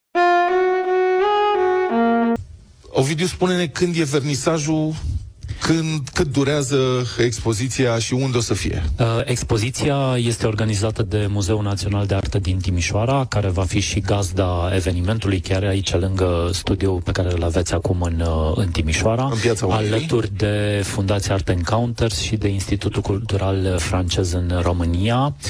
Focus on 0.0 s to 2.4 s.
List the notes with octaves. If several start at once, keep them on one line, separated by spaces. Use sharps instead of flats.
F4
F#4
F#4
G#4
F#4
A#3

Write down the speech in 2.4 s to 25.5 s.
Ovidiu, spune-ne când e vernisajul, când, cât durează expoziția și unde o să fie. Uh, Expoziția este organizată de Muzeul Național de Artă din Timișoara, care va fi și gazda evenimentului, chiar aici lângă studioul pe care îl aveți acum în, uh, în Timișoara, În Piața Unirii. alături de Fundația Art Encounters și de Institutul Cultural Francez în România,